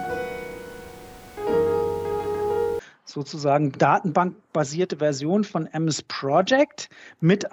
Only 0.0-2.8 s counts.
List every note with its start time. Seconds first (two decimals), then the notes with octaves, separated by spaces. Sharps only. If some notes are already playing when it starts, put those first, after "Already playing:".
Already playing: D#3 F#3 C#4 F#5
0.10 B4
1.37 G#4
1.47 F#2 E3 A#3 D#4 A#4
1.66 G#4
2.05 G#4
2.20 G#4
2.35 G#4
2.50 A#4